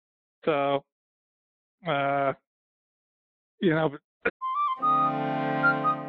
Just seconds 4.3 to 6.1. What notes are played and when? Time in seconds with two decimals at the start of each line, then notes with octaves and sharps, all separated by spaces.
4.42 C6
4.55 D6
4.68 C6
4.82 D3 F3 A3 C4 D#6
5.63 F6
5.84 D#6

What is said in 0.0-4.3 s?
So, uh, you know,